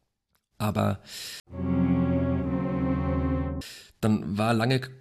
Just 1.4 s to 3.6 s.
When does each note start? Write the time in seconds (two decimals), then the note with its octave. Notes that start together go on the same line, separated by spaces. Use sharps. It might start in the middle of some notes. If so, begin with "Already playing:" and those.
1.52 F2 C3 F#3 C#4
2.47 D#2 C#3 F#3 C4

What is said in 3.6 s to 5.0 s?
dann war lange